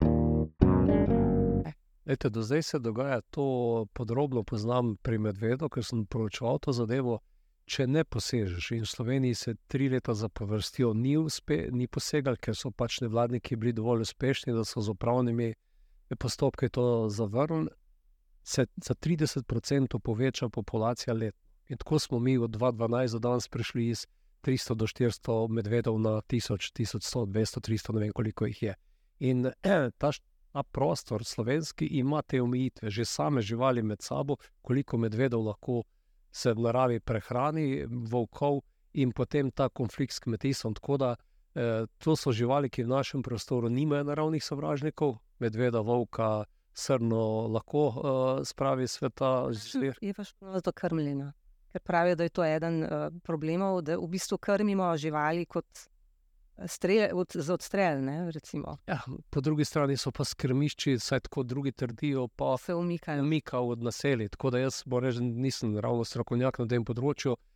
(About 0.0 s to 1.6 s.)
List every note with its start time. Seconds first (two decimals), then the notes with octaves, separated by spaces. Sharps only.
0.02 D#2 A#2
0.61 C#2 F#2 B2
0.88 G#1 F#2 G#3 D4
1.06 G1 F#2 A#3